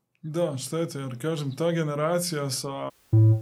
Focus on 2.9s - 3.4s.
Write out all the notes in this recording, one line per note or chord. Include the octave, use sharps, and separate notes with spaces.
A2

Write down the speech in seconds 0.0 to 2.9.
Da, štete, jer kažem, ta generacija sa,